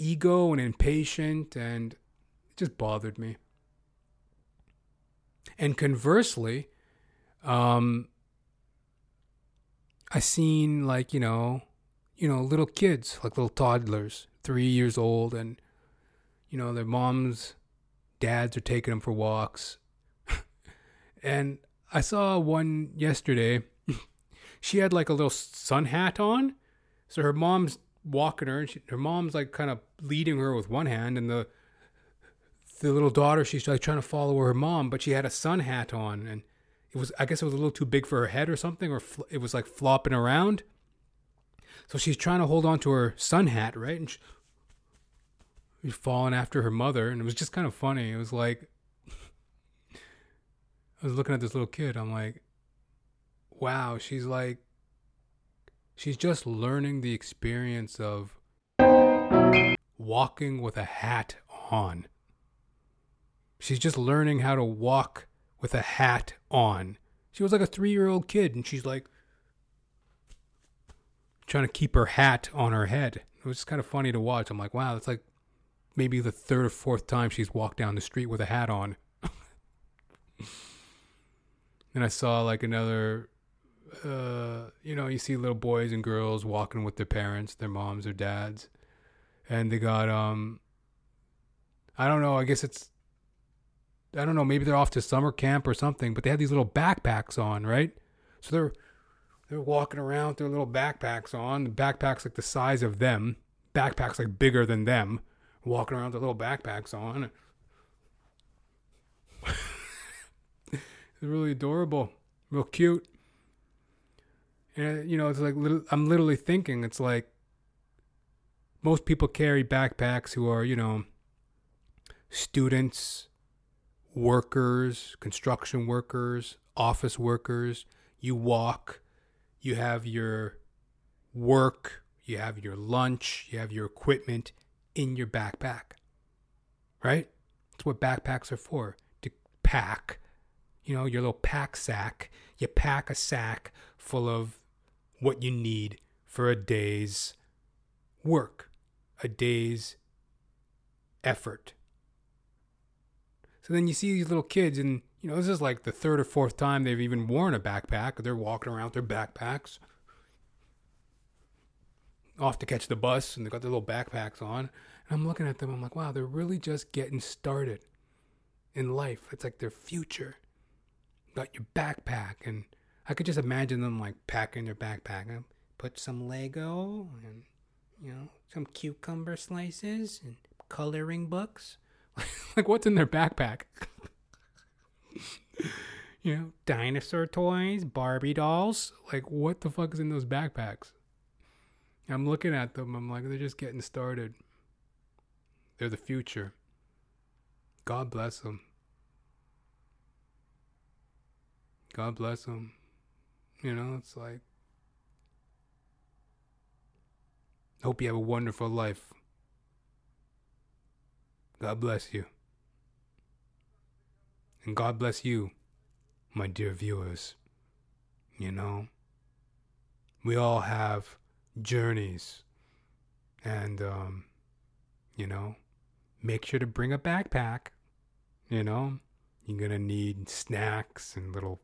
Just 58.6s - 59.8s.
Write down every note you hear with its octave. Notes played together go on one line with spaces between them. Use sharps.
B3 D#4 C5 G5
B2 F#3 E4 F#4
C7 D7 D#7 G7